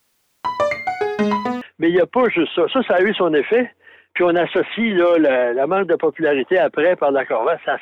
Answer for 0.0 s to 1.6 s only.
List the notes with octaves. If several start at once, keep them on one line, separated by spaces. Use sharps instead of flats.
B5
D5
C7
F#5
G#4
G#3
B5
B3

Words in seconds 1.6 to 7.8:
Mais il n'y a pas juste ça. Ça, ça a eu son effet. Puis on associe là, la, la manque de popularité après par la Corvette, ça n'a